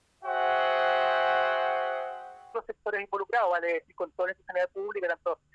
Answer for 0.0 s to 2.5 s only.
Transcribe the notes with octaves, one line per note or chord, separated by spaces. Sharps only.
F#4 G#4 C5 E5 F#5 G5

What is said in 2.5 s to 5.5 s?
los sectores involucrados, vale decir, con toda la institucionalidad pública, tanto